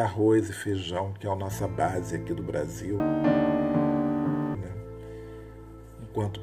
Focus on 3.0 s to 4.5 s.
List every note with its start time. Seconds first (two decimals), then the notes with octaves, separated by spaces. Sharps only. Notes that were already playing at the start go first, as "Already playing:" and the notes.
Already playing: D#2 D3 D#4
3.24 D#2 D3 D4
3.74 D#2 D3
4.24 D#2 D3